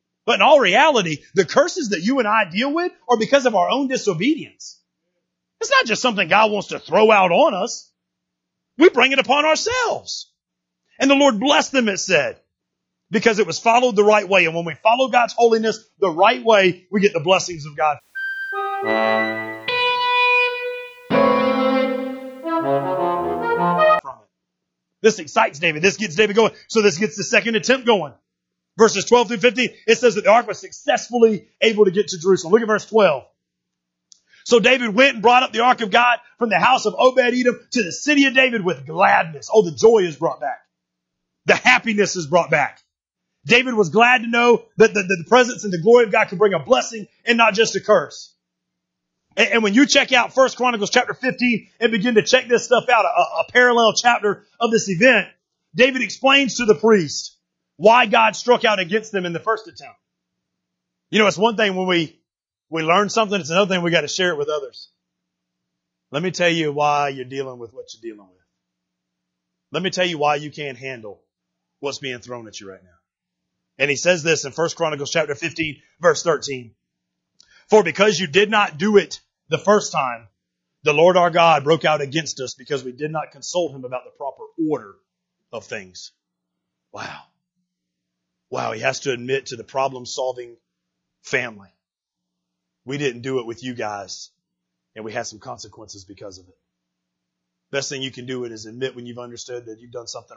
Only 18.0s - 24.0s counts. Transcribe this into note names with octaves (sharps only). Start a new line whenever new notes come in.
G6
G4 D#6
A2 B6
B4
A3 C4 B4 C#5
E4
C#3
F#3
F3
E2
A#4
F3
D#5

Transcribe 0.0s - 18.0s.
But in all reality, the curses that you and I deal with are because of our own disobedience. It's not just something God wants to throw out on us. We bring it upon ourselves. And the Lord blessed them, it said, because it was followed the right way. And when we follow God's holiness the right way, we get the blessings of God